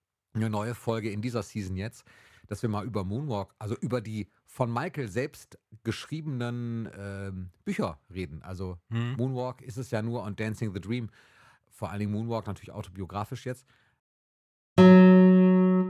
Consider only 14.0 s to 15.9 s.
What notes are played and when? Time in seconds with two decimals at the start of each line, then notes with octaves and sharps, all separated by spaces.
14.78 F#3